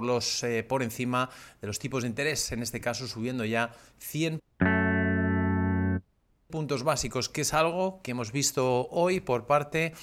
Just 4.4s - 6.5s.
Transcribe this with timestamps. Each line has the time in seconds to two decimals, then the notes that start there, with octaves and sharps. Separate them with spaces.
4.61 F#2 A3